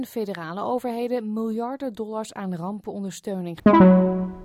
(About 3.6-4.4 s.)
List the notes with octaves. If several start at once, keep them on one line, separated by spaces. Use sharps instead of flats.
G#3
E4
F#3